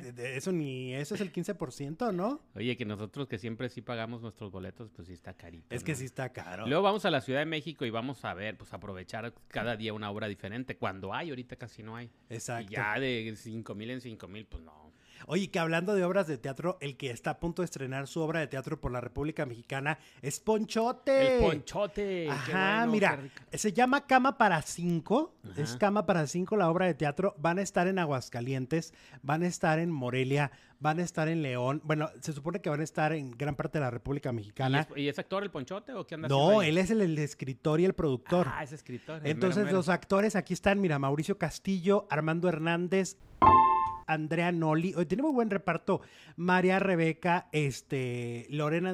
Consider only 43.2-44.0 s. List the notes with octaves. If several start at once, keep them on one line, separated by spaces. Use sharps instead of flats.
A5 C6